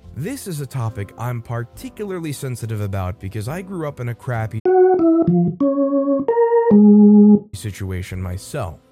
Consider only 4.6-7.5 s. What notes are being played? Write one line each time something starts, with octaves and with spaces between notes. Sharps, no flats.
F#4
E4
F3
C#4
A#4
G#3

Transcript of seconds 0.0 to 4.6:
This is a topic I'm particularly sensitive about because I grew up in a crappy